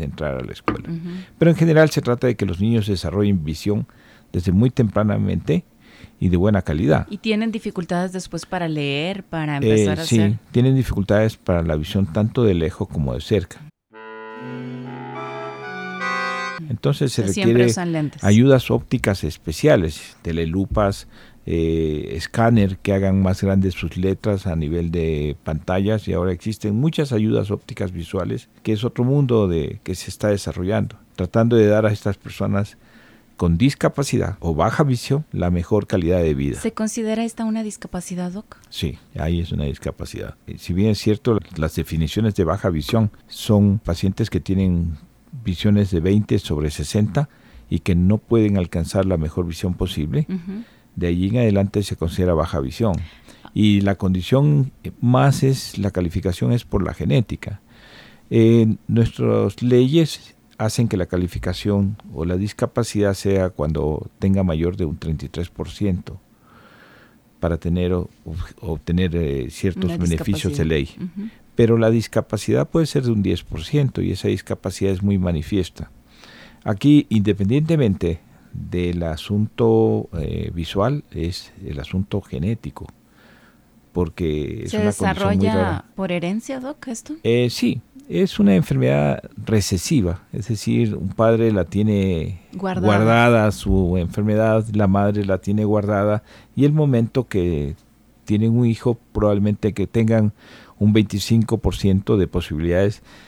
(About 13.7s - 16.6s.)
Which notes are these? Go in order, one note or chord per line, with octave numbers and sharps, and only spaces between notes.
A2
C3 B3
C#2
E4 G#4 D6
F#3 F#5
B3 G4 C5 C#6 D#6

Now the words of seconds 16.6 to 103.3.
Entonces se requiere ayudas ópticas especiales, telelupas, eh, escáner que hagan más grandes sus letras a nivel de pantallas y ahora existen muchas ayudas ópticas visuales que es otro mundo de que se está desarrollando, tratando de dar a estas personas con discapacidad o baja visión la mejor calidad de vida. ¿Se considera esta una discapacidad, Doc? Sí, ahí es una discapacidad. Eh, si bien es cierto, las definiciones de baja visión son pacientes que tienen visiones de 20 sobre 60 y que no pueden alcanzar la mejor visión posible, de allí en adelante se considera baja visión. Y la condición más es, la calificación es por la genética. En nuestras leyes hacen que la calificación o la discapacidad sea cuando tenga mayor de un 33% para tener o, obtener eh, ciertos beneficios de ley. Pero la discapacidad puede ser de un 10% y esa discapacidad es muy manifiesta. Aquí, independientemente del asunto eh, visual, es el asunto genético. Porque es ¿Se desarrolla por herencia, Doc, esto? Eh, sí, es una enfermedad recesiva, es decir, un padre la tiene guardada. su enfermedad, la madre la tiene guardada y el momento que tienen un hijo, probablemente que tengan un 25% de posibilidades